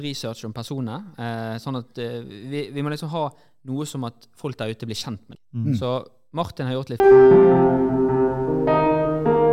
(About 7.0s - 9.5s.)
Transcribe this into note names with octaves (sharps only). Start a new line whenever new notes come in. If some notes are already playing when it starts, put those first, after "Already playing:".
Already playing: G4
C3
F3
C3
C3
C3
C3
C3
D#3
D#3 D#4
D#3
D#3
D#3 A#3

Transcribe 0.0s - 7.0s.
research om personer. Eh, sånn at eh, vi, vi må liksom ha noe som at folk der ute blir kjent med. Mm. Så Martin har gjort litt